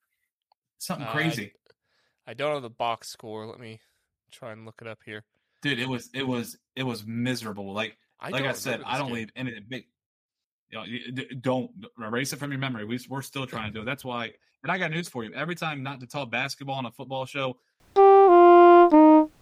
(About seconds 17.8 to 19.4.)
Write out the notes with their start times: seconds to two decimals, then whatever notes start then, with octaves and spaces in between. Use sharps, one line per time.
17.97 G4
18.28 F4
18.92 D#4